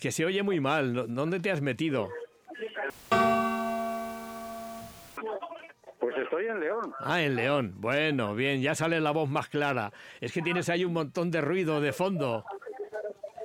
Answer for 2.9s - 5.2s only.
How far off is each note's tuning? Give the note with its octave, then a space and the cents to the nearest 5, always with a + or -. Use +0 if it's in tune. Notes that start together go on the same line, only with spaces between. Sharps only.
A#3 -45 G4 -40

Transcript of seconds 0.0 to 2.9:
Que se oye muy mal. ¿Dónde te has metido?